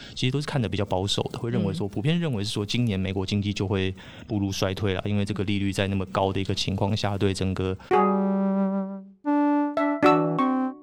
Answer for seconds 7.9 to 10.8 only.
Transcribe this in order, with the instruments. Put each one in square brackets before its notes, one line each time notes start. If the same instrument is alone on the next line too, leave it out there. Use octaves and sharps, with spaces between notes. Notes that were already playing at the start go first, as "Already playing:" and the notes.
[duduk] G3 [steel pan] F#4 G#4
[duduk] D4
[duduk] D4 [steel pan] E5
[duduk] E3 [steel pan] D4 F#4 E6
[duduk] C4 [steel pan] C#6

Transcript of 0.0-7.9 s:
其实都是看的比较保守的，会认为说普遍认为是说今年美国经济就会步入衰退了，因为这个利率在那么高的一个情况下，对。整个